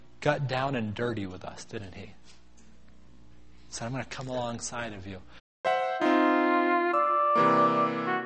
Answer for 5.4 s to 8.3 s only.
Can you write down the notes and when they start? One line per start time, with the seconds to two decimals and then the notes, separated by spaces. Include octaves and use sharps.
5.65 C5 E5 F#5
6.01 C4 D#4 F4
6.94 D5 E6
7.35 C3 E3 A#3
8.06 F#4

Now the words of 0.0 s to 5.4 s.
got down and dirty with us, didn't he? He said, I'm going to come alongside of you.